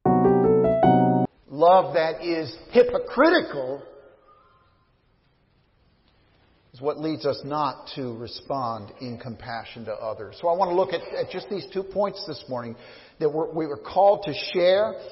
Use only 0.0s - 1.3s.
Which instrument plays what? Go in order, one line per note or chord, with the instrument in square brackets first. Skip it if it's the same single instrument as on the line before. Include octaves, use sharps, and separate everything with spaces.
[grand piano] C3 F#3 B3 D#4 F#4
G4
A4
E5
C3 F#3 B3 D#4 F#5